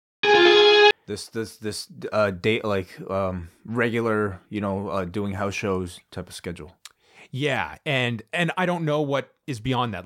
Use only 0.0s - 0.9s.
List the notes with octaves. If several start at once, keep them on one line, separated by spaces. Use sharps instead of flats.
G#4
F4
G#4